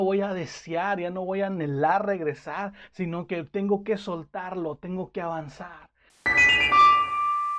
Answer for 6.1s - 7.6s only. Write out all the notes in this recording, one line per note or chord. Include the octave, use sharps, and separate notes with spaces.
B6
D#7
F7
D7
D6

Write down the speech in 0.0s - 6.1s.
voy a desear, ya no voy a anhelar regresar, sino que tengo que soltarlo, tengo que avanzar.